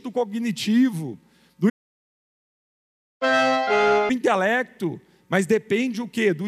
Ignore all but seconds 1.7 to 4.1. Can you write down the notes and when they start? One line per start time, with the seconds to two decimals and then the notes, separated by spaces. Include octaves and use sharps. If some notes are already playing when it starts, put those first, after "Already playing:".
3.22 C4 C5 E5
3.68 G#3 F5